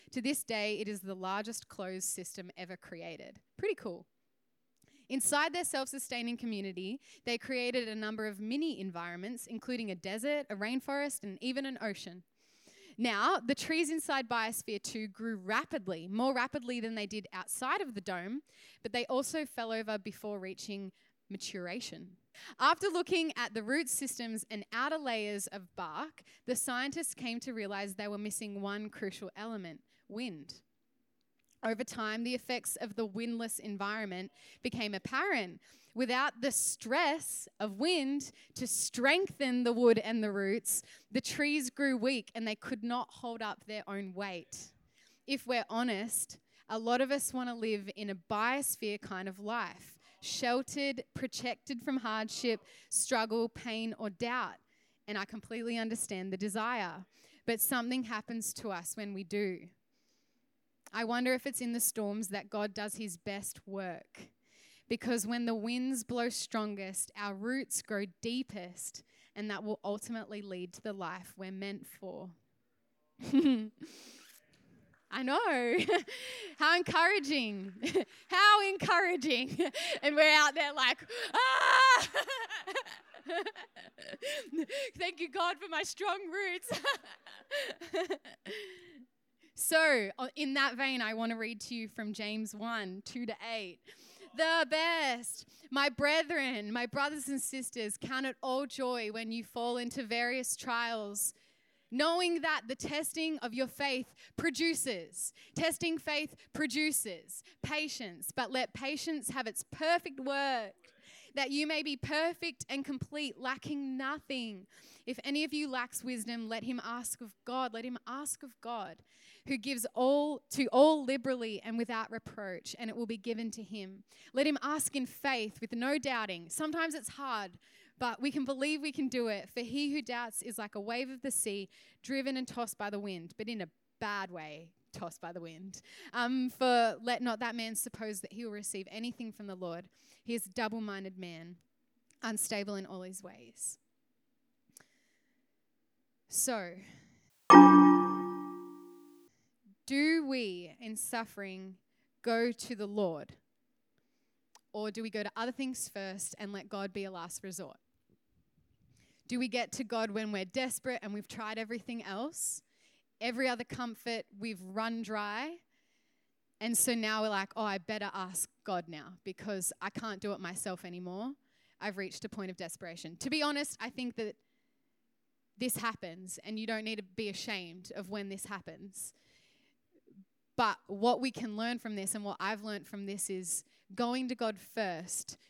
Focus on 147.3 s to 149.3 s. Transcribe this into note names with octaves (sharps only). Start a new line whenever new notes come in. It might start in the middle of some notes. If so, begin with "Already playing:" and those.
D4 F4 A#5 D6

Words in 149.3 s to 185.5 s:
do we in suffering go to the Lord? Or do we go to other things first and let God be a last resort? Do we get to God when we're desperate and we've tried everything else? Every other comfort we've run dry. And so now we're like, oh, I better ask God now because I can't do it myself anymore. I've reached a point of desperation. To be honest, I think that this happens and you don't need to be ashamed of when this happens. But what we can learn from this and what I've learned from this is going to God first.